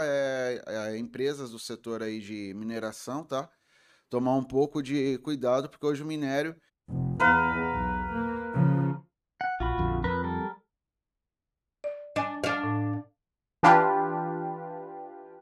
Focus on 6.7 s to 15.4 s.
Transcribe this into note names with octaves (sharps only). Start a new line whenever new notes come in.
F1
E2 A#4 B4 F5
B1
A#3
C#3 F3
F#5
A#1 F4 F#4 B5
A#1 F2 D3
F2 A#4 B4
G3 A4 A#4
D5
D4 D#5 G#5
D4 D#5 F5
A2
E3 D4 F4 G4 B4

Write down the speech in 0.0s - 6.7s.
É, é, empresas do setor aí de mineração, tá? tomar um pouco de cuidado, porque hoje o minério